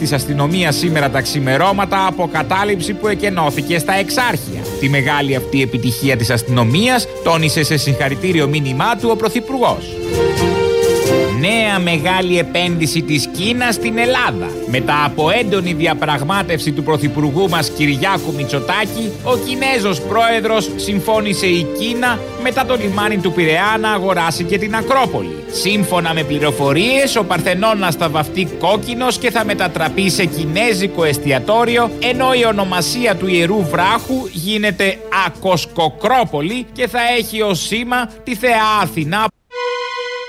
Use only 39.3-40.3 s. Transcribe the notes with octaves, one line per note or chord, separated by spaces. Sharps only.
B4 C6